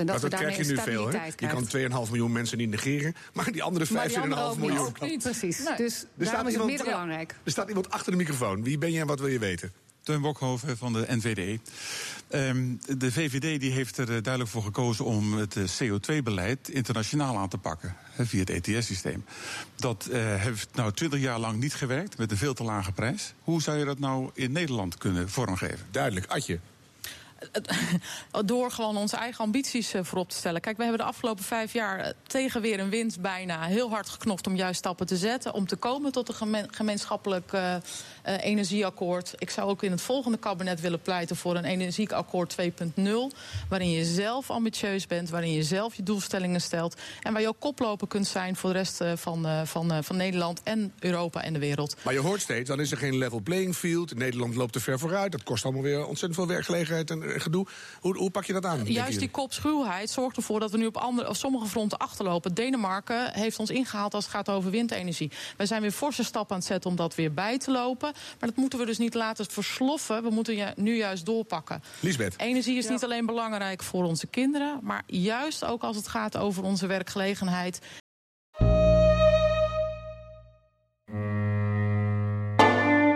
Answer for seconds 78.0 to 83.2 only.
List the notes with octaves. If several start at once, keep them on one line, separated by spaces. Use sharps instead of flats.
A#1 D#5
G#2
B3 D4 F4 A4